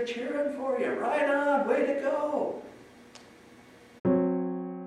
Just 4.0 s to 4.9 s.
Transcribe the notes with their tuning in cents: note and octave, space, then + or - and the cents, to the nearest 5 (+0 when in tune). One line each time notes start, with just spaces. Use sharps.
F#3 -30 C4 +0 C#5 +0